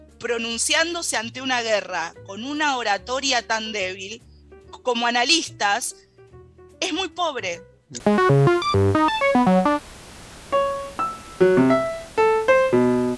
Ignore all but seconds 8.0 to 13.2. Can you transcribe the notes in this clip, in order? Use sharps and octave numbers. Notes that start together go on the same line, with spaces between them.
G#3
F#4
C#3
F4
D6
G2
D#4
A5
C#5
B3
F#3
D4
C#5
E6
F#3
C3
E5
A4
C5
B2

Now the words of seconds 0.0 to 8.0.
pronunciándose ante una guerra con una oratoria tan débil, como analistas, es muy pobre, Mm.